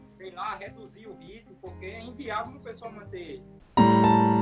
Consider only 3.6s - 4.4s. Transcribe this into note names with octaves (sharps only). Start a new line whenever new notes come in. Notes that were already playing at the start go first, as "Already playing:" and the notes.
A2 G3 A#5
A5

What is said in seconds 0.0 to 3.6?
sei lá, reduzir o ritmo, porque é inviável uma pessoa manter